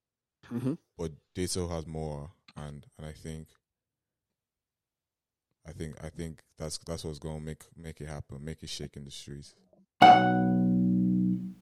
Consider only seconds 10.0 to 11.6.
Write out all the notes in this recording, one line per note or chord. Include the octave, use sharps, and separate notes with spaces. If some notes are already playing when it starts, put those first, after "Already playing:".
B1 F#5